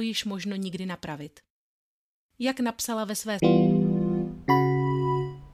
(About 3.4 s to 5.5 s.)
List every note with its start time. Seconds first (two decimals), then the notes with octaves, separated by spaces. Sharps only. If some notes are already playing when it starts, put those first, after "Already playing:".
3.42 E3 G3 B3 F4
4.48 C#3 F#4 B5